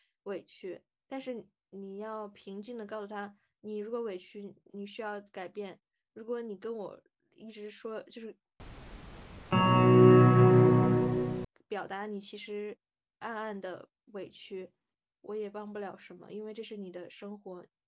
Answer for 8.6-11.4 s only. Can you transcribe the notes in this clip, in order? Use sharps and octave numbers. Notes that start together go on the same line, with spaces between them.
B2 D#3 F#3 F#4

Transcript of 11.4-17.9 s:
表达你其实暗暗的委屈。我也帮不了什么，因为这是你的生活，